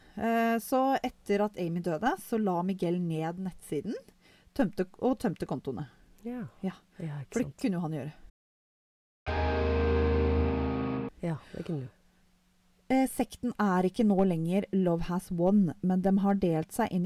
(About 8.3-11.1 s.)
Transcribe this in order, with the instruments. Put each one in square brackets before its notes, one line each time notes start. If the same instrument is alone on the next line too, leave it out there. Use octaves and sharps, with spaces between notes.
[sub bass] D#2 [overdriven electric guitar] C3 G#3 [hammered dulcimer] D#3 G#4 G5